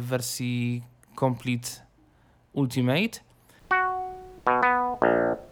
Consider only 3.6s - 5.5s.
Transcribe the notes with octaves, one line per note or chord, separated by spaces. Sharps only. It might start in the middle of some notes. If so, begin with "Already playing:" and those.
F#4
B2
B3
A#1